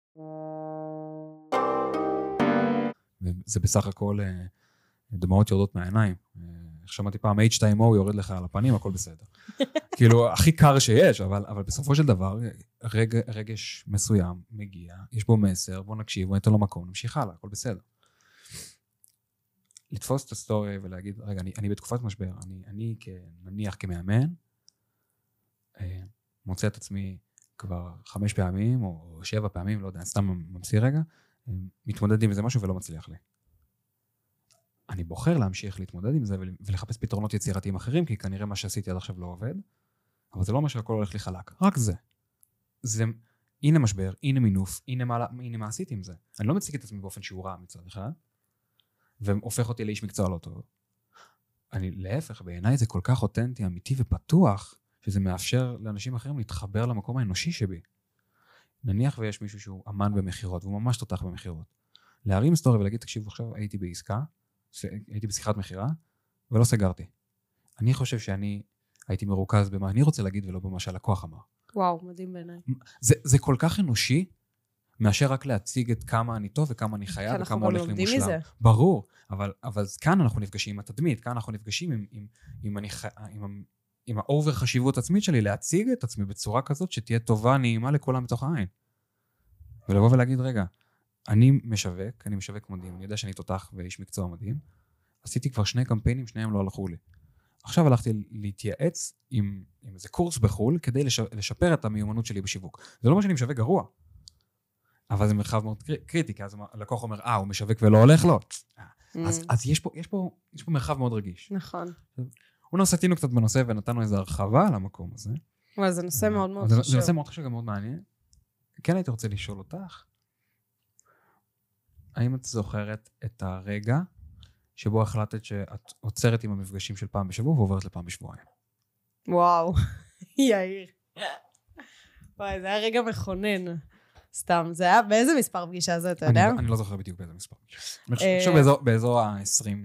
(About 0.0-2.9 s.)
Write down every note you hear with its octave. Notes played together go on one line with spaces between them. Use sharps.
D#3
C2 E3 C4 C5 D5
D#4 G4
G2 D3 F#3 G3 A#3 B3